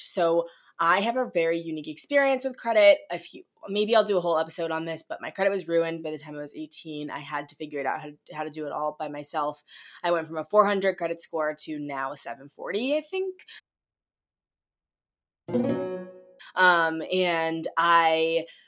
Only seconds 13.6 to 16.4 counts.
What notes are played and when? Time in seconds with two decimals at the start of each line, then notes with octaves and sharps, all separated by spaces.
15.48 F3
15.53 B3
15.59 C4
15.64 C#4
15.69 F#3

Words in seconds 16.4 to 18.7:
Um, and i